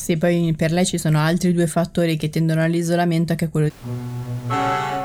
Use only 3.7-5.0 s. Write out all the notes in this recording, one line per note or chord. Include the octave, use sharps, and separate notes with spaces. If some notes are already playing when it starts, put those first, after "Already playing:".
B2
C#3 G3 C#4 A4 F#5 C#6 E6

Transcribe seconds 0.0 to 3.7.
Sì, poi per lei ci sono altri due fattori che tendono all'isolamento, che è quello